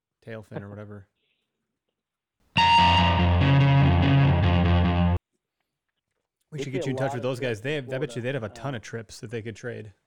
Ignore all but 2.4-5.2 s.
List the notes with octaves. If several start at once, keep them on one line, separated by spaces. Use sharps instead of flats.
F2 A#5
F2
F2
F2
C#3
C#3
F2
C#3
F2
F2
F2
F2